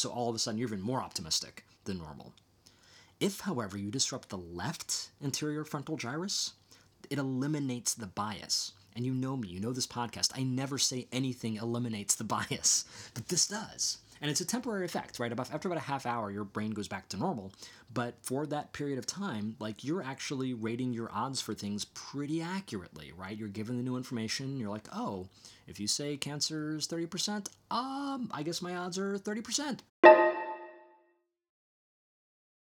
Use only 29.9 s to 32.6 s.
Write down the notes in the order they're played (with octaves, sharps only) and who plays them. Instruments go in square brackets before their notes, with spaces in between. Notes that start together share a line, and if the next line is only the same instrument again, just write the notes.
[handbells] F4 C5 D#5 A5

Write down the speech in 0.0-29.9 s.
So all of a sudden you're even more optimistic than normal. If, however, you disrupt the left anterior frontal gyrus, it eliminates the bias. And you know me, you know this podcast. I never say anything eliminates the bias, but this does. And it's a temporary effect, right? About after about a half hour, your brain goes back to normal. But for that period of time, like you're actually rating your odds for things pretty accurately, right? You're given the new information. You're like, oh, if you say cancer is thirty percent, um, I guess my odds are thirty percent.